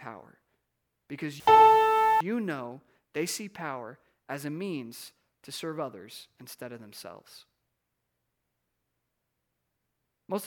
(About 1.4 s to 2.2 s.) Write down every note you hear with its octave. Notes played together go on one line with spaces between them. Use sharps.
A4